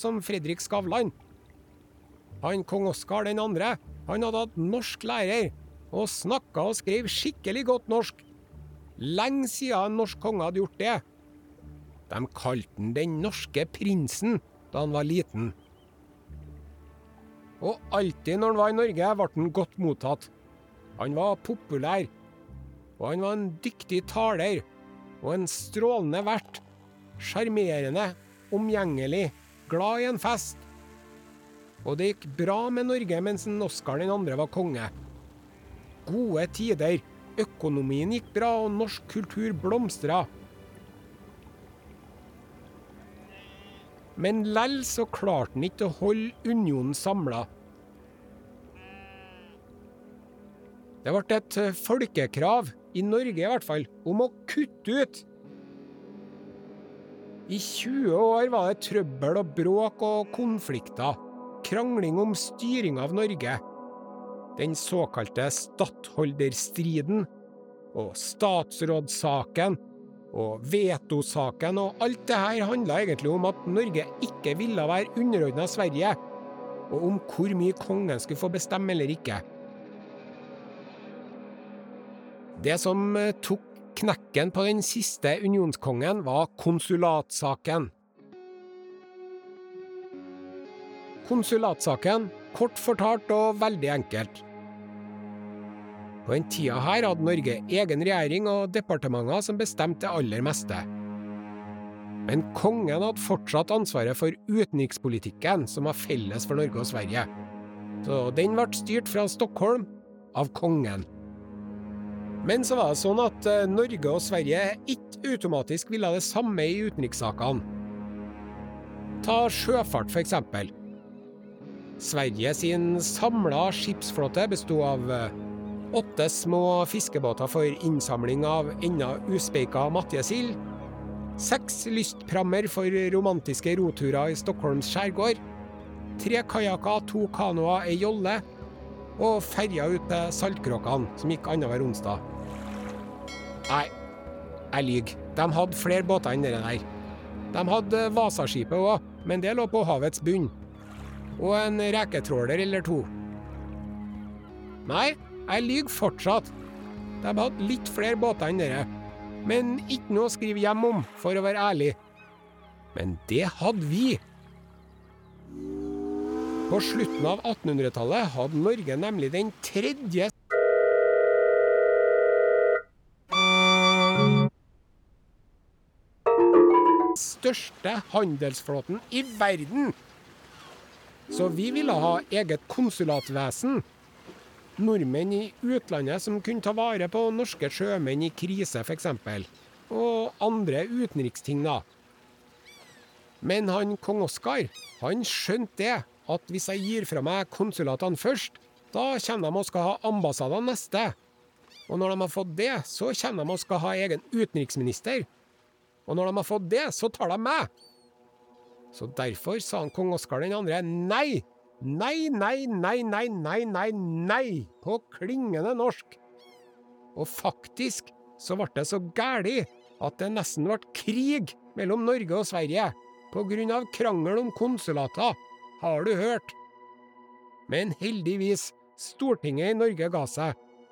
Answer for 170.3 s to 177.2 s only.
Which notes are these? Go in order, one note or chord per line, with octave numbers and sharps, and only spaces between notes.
G#4 A#4 B4 D#5 E5
F#3 D6
C#3 G#3 G#4
G#4 A#4 E5 F5 A#5
F4 A#4 A5 A#5
D#4 F4 F#4 G#4 A4 C5
G5 B5
E4 B5
F#5